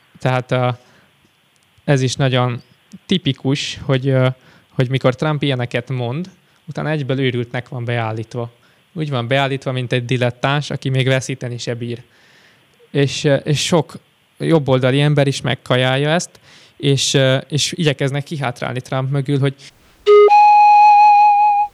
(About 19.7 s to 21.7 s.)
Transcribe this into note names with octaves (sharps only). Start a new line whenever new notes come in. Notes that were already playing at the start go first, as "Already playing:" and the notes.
G#4
G#5